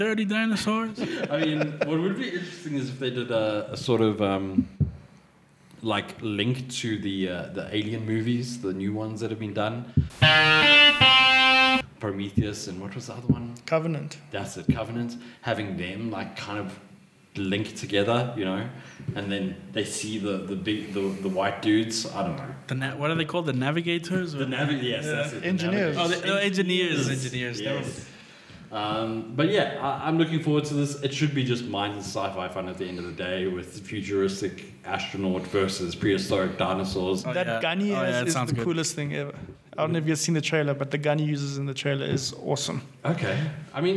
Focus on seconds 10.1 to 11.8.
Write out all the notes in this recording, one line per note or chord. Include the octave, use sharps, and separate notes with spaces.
D#3
D4
C4